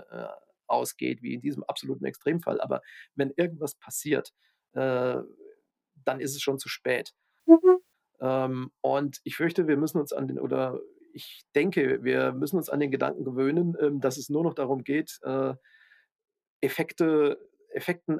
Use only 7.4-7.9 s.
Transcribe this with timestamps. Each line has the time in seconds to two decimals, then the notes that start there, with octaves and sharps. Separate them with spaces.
7.48 E4
7.63 F#4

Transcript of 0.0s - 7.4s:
äh ausgeht, wie in diesem absoluten Extremfall, aber wenn irgendwas passiert, äh, dann ist es schon zu spät.